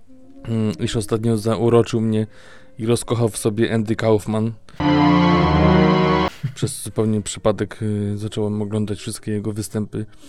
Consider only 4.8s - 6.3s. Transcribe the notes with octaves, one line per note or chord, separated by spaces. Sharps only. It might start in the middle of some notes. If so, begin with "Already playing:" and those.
Already playing: F2 D3 F3 B5 C6
C#6
D#2 D#3 F#3 C6
B5
C#6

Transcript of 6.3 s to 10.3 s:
przez zupełnie przypadek y, zacząłem oglądać wszystkie jego występy